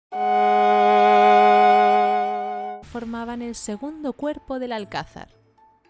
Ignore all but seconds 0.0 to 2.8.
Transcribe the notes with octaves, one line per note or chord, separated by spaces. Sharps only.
G#3 F#5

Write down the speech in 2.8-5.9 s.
formaban el segundo cuerpo del alcázar.